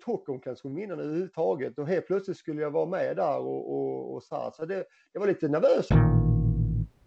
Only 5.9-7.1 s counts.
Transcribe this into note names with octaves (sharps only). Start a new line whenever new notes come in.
A1 A#2 D#3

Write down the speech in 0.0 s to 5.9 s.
hockeyomklädningsrum innan överhuvudtaget och helt plötsligt skulle jag vara med där och, och, och så här. Så det, det, var lite nervöst